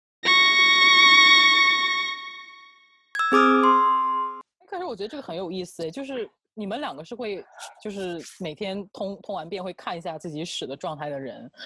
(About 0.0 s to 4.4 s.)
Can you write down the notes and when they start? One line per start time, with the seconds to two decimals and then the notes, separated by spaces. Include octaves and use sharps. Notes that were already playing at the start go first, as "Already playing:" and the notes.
0.25 C#6 A#6
3.15 E6 G#6
3.32 C4 G#4 D6 D#6 F6
3.64 C6